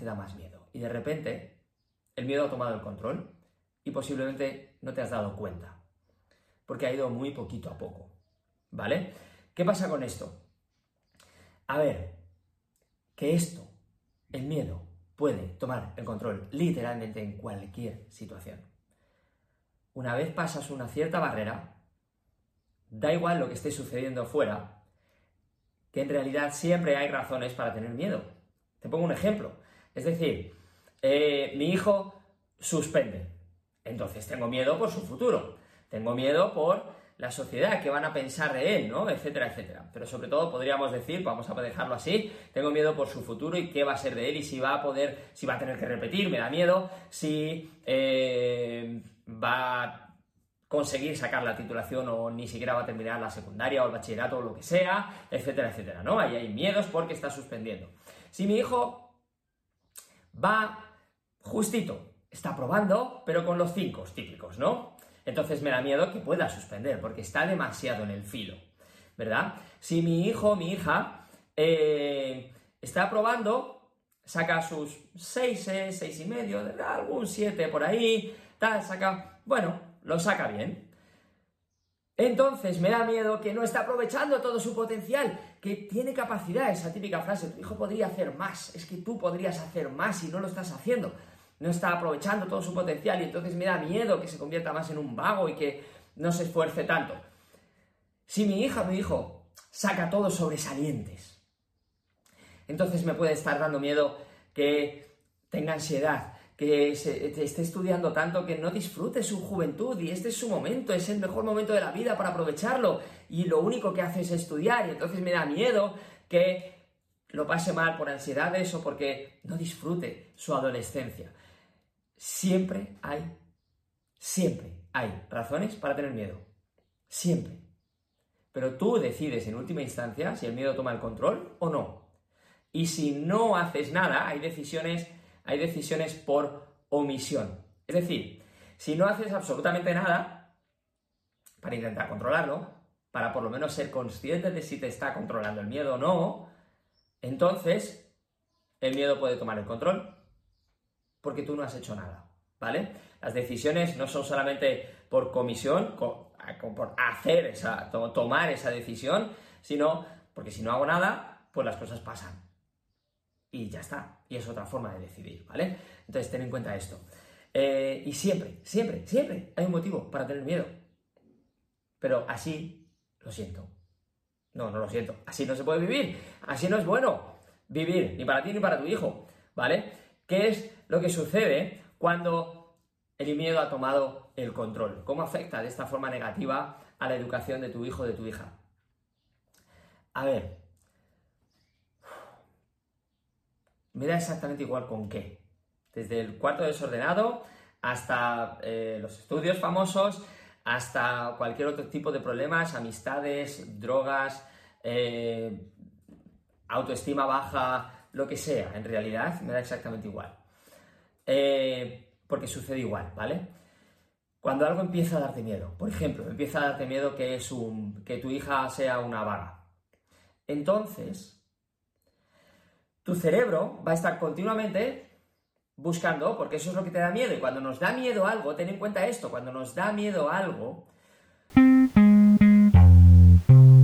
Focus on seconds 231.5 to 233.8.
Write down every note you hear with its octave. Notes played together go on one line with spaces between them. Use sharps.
C4
G#3
G#3
F2
C3